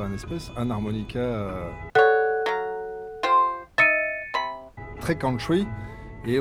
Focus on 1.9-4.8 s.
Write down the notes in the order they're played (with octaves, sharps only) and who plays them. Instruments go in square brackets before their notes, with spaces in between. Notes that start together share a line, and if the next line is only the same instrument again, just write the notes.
[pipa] G3 C#5 [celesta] A4 F#5 F#6
[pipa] F#3 F5 A#5
F4 G4 C5
[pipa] D#4 D#5 E5 [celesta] A6 C#7 D#7
[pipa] C3 B5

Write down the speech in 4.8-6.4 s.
très country. Et